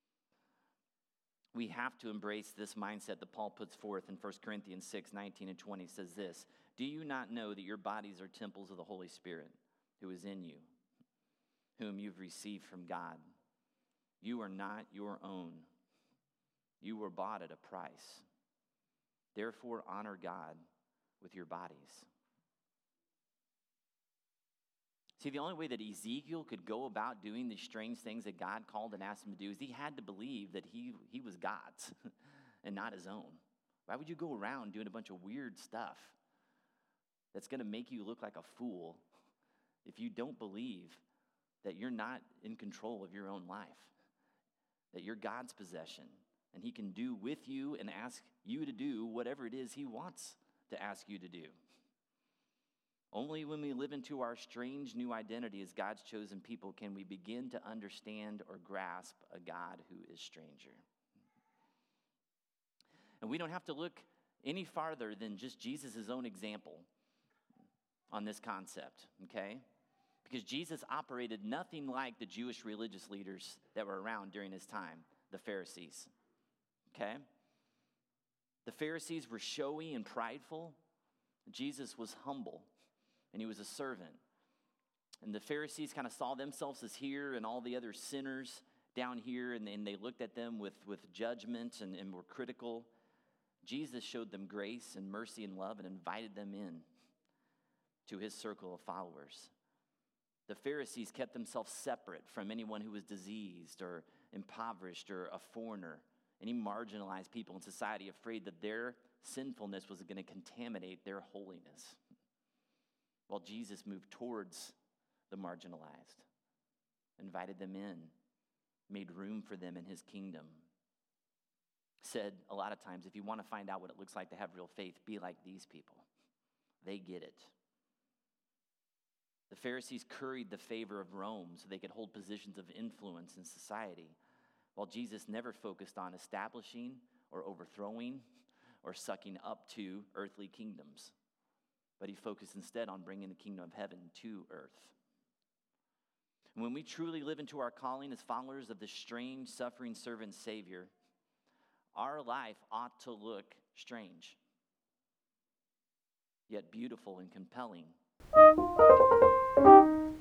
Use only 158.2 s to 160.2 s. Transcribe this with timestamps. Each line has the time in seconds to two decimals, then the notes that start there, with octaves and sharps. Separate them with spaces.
158.36 D#4 D#5
158.58 F4
158.79 A#4 D#5
158.90 C5
159.00 C5
159.11 A#4
159.22 C5
159.57 C#4
159.65 D#4 G4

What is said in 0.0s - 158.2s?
we have to embrace this mindset that Paul puts forth in 1 Corinthians 6 19 and 20 says this Do you not know that your bodies are temples of the Holy Spirit who is in you, whom you've received from God? You are not your own, you were bought at a price. Therefore, honor God with your bodies. See, the only way that Ezekiel could go about doing these strange things that God called and asked him to do is he had to believe that he, he was God's and not his own. Why would you go around doing a bunch of weird stuff that's going to make you look like a fool if you don't believe that you're not in control of your own life, that you're God's possession, and he can do with you and ask you to do whatever it is he wants to ask you to do? Only when we live into our strange new identity as God's chosen people can we begin to understand or grasp a God who is stranger. And we don't have to look any farther than just Jesus' own example on this concept, okay? Because Jesus operated nothing like the Jewish religious leaders that were around during his time, the Pharisees, okay? The Pharisees were showy and prideful. Jesus was humble and he was a servant. And the Pharisees kind of saw themselves as here and all the other sinners down here, and, and they looked at them with, with judgment and, and were critical. Jesus showed them grace and mercy and love and invited them in to his circle of followers. The Pharisees kept themselves separate from anyone who was diseased or impoverished or a foreigner, any marginalized people in society, afraid that their sinfulness was going to contaminate their holiness. While Jesus moved towards the marginalized, invited them in, made room for them in his kingdom. Said a lot of times, if you want to find out what it looks like to have real faith, be like these people. They get it. The Pharisees curried the favor of Rome so they could hold positions of influence in society, while Jesus never focused on establishing or overthrowing or sucking up to earthly kingdoms, but he focused instead on bringing the kingdom of heaven to earth. And when we truly live into our calling as followers of the strange, suffering servant Savior, our life ought to look strange, yet beautiful and compelling